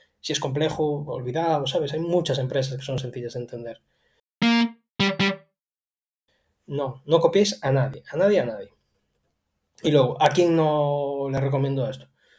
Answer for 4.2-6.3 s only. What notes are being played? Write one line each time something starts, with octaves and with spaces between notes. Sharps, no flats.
A#3
G3
G3